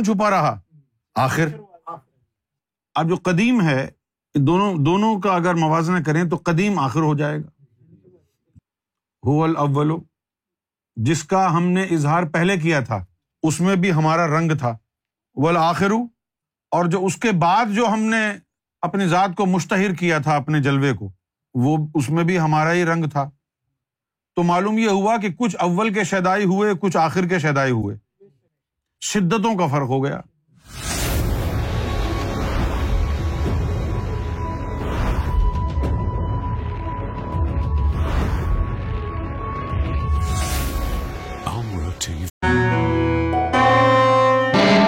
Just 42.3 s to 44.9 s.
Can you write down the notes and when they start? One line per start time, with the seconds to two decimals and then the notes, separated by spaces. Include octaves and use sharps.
42.43 E2 A#2 F#3
42.71 E3
43.33 F#5
43.53 A#2 C4 C#4 G5 C#6
44.54 G3 G#3 D4 G4 E5